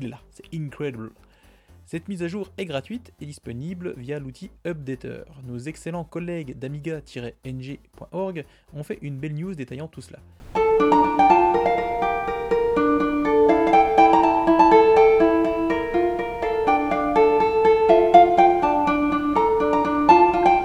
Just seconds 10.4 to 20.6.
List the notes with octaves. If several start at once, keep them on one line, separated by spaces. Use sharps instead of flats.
A4 A5
D4
A#5
D4
G5
F4 A5
A#4
F5
A#4
G4
A#4
A#4
D4
D4
A4
E4 F5
F5
A4 G5
E4 G5
A#5
E4 A5
E4
A5
A4
A4 G5
E4
E4
A#4
F4
A#4
A4 F5
D4 G5
D4 F5
A4
A4
A4
F4 E5
F4 F5
F4 G5
D4 A5
D4
D4
A4 A#5
D4
A#5
D4
F4 A5
F4
G5